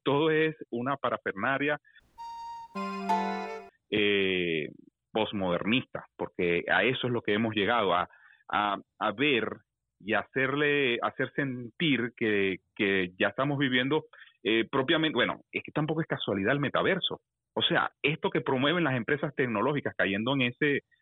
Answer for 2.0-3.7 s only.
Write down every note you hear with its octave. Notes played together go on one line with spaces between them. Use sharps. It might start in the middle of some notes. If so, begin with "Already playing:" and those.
A#5
G3 F5 C6 D#7
F4 A4 B4 F#5 A5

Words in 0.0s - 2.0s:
todo es una parafernaria